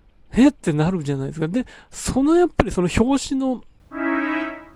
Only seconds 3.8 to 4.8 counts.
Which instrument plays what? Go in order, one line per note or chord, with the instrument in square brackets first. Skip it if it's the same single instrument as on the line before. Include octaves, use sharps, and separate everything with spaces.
[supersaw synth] C#4 D#4 E4 E5